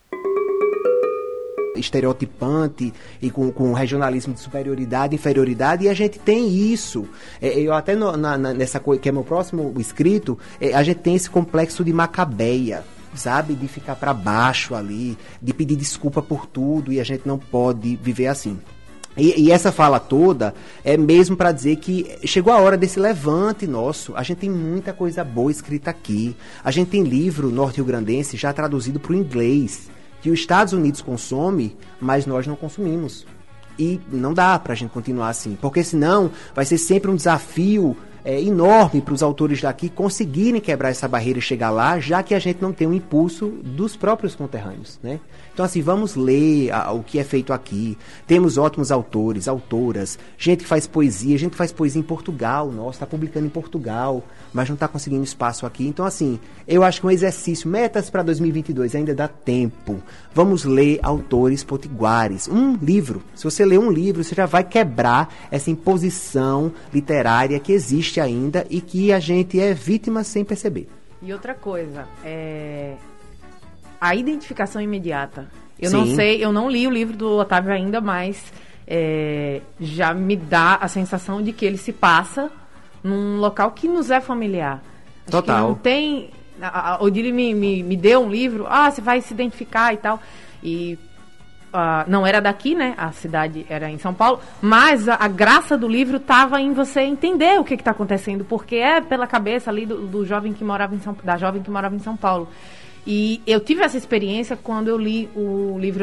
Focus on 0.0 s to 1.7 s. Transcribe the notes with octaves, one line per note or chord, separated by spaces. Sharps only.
F#4
G4
G#4
G4
G#4
A4
B4
A4
G#4